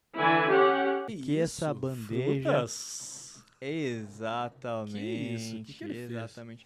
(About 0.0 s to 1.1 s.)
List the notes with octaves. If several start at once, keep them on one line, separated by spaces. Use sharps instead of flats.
D3 E3 E4 G#5
C#4 G4 F#5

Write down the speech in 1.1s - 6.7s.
que, que essa bandeja Frutas? Exatamente. Que isso? Que que exatamente.